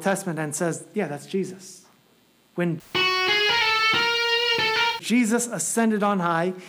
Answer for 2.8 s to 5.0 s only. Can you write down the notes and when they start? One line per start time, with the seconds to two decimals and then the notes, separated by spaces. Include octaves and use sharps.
2.95 F#4
3.28 G#4
3.49 A#4
3.61 A4
3.94 A#4
4.59 A4
4.76 A#4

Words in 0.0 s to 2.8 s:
Testament and says, Yeah, that's Jesus. When